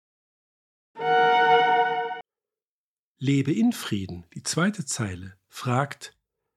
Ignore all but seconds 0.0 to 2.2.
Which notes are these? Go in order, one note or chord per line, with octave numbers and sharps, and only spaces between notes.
A#4 F#5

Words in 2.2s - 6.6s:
Lebe in Frieden, die zweite Zeile, fragt,